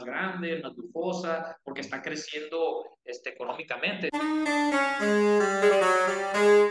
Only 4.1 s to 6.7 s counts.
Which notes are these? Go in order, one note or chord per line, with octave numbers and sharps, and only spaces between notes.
D4
D#4
D4
C#4
G#3
G3
G#3
G3
F#3
G3
G#3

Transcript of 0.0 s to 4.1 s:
grande, más lujosa, porque está creciendo este, económicamente.